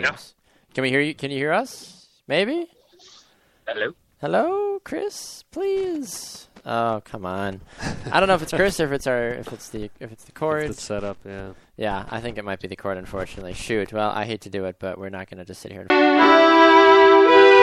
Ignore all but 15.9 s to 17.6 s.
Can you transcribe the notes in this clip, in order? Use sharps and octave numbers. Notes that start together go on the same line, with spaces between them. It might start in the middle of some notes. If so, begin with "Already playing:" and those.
Already playing: D4 F#4
E4 G4
G4 B4